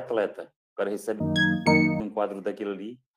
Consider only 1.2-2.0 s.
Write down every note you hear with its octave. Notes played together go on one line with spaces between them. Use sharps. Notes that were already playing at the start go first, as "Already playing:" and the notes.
Already playing: F#2 D#3 A#3 D#4
G#6
F#2 D#3 A#3 D#4 C#7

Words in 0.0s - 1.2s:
atleta, o cara recebe